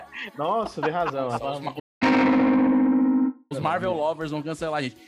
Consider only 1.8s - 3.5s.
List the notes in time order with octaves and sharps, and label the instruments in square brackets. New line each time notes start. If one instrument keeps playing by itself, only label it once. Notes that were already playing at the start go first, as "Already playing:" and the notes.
[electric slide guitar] B3 C4 D#4 A#4 C5 A#5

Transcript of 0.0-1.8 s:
Nossa, tem razão. faz Os, vampira.